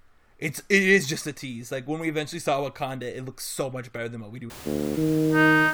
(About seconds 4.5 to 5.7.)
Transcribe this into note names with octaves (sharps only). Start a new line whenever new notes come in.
D2
D#3
D#4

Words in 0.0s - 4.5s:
it's it is just a tease. Like when we eventually saw Wakanda, it looks so much better than what we do